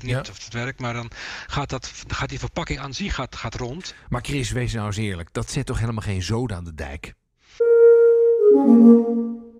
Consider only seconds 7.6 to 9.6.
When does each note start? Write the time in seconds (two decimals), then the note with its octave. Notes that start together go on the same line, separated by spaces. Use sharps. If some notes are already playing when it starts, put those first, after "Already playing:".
Already playing: A#4
8.39 G#4
8.52 C#4
8.65 A#3
8.79 A#3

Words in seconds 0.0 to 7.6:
niet Ja. of het werkt. Maar dan gaat, dat, gaat die verpakking aan zich gaat, gaat rond. Maar Chris, wees nou eens eerlijk. Dat zet toch helemaal geen zoden aan de dijk?